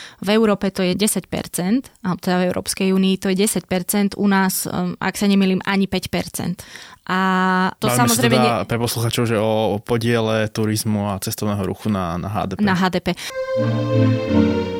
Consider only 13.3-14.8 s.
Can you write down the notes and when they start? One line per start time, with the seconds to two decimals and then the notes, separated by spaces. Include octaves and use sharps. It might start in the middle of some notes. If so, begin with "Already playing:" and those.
Already playing: C5
13.54 A#2 A3 D4
13.90 A2 A3 C4
14.25 F#2 F#3 A3 D4 A#4